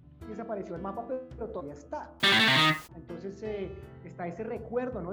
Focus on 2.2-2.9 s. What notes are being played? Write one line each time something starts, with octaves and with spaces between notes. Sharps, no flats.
G3
A2
A3
C3
D#3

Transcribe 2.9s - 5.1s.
Entonces está ese recuerdo, ¿no?